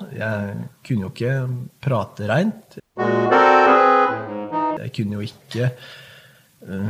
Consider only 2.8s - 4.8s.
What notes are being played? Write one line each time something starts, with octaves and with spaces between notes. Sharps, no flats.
A#2 G#3 F#4
C4 F#4 A4 A#4 C5 D5
C4 G#4 B4
A2
G#2
E3 D#4